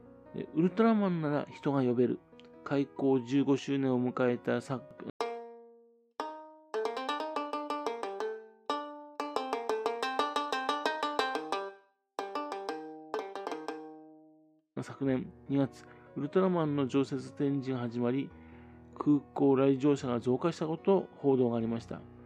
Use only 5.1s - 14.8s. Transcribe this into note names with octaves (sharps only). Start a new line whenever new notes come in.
A#3
D#4
A3
A#3
C4
D4
D#4
D4
D4
D4
A#3
G3
A3
D4
D4
C4
A#3
A3
A#3
C4
D4
D4
C4
D4
D#4
D4
C4
D#3
G3
G3
D4
G3
D#3
A3
G3
G3
F3
D#3
D#3